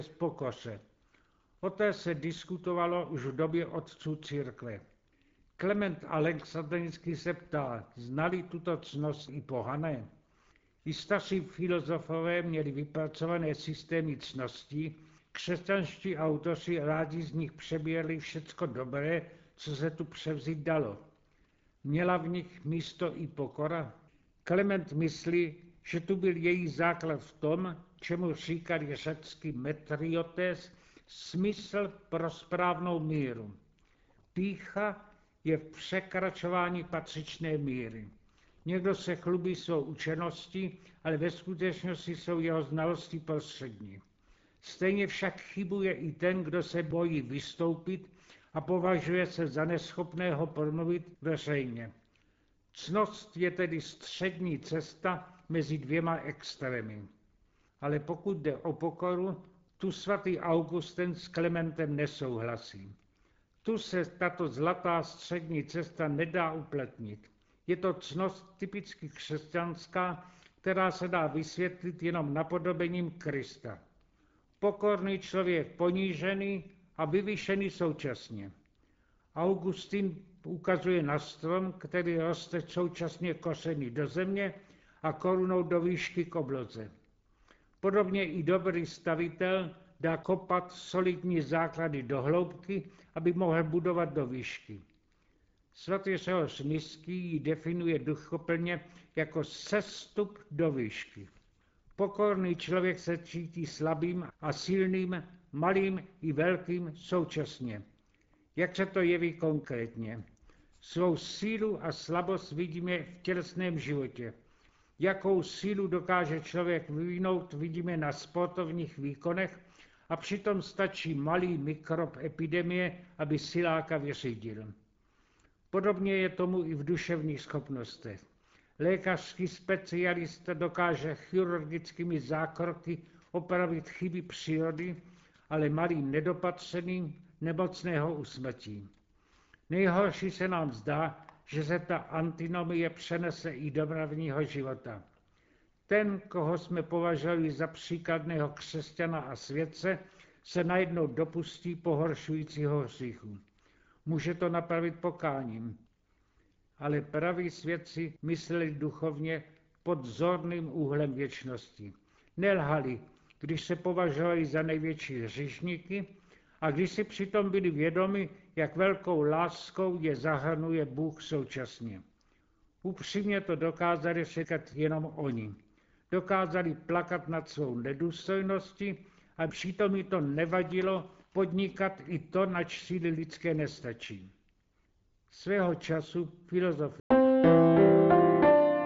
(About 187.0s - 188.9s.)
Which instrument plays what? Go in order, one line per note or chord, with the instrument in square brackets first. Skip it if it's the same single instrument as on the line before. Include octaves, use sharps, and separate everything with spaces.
[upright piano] C4
E3
G3
F4
D4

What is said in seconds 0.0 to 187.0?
pokoře. O té se diskutovalo už v době otců církve. Klement Alexandrinský se ptá, znali tuto cnost i pohané? I starší filozofové měli vypracované systémy cností, Křesťanští autoři rádi z nich přeběhli všecko dobré, co se tu převzít dalo. Měla v nich místo i pokora? Klement myslí, že tu byl její základ v tom, čemu říkali řecky metriotes, smysl pro správnou míru. Pícha je v překračování patřičné míry. Někdo se chlubí svou učeností, ale ve skutečnosti jsou jeho znalosti prostřední. Stejně však chybuje i ten, kdo se bojí vystoupit a považuje se za neschopného promluvit veřejně. Cnost je tedy střední cesta mezi dvěma extrémy. Ale pokud jde o pokoru, tu svatý Augustin s Klementem nesouhlasí. Tu se tato zlatá střední cesta nedá upletnit. Je to cnost typicky křesťanská, která se dá vysvětlit jenom napodobením Krista. Pokorný člověk ponížený a vyvýšený současně. Augustin ukazuje na strom, který roste současně kořeny do země a korunou do výšky k obloze. Podobně i dobrý stavitel dá kopat solidní základy do hloubky, aby mohl budovat do výšky. Svatý Řehoř Nízký ji definuje duchoplně jako sestup do výšky. Pokorný člověk se cítí slabým a silným, malým i velkým současně. Jak se to jeví konkrétně? Svou sílu a slabost vidíme v tělesném životě. Jakou sílu dokáže člověk vyvinout, vidíme na sportovních výkonech a přitom stačí malý mikrob epidemie, aby siláka vyřídil. Podobně je tomu i v duševních schopnostech. Lékařský specialista dokáže chirurgickými zákroky opravit chyby přírody, ale malým nedopatřeným nemocného usmrtí. Nejhorší se nám zdá, že se ta antinomie přenese i do mravního života. Ten, koho jsme považovali za příkladného křesťana a světce, se najednou dopustí pohoršujícího hříchu. Může to napravit pokáním. Ale praví svědci mysleli duchovně pod zorným úhlem věčnosti. Nelhali, když se považovali za největší hříšníky a když si přitom byli vědomi, jak velkou láskou je zahrnuje Bůh současně. Upřímně to dokázali říkat jenom oni. Dokázali plakat nad svou nedůstojností a přitom mi to nevadilo podnikat i to, nač síly lidské nestačí. Svého času filozof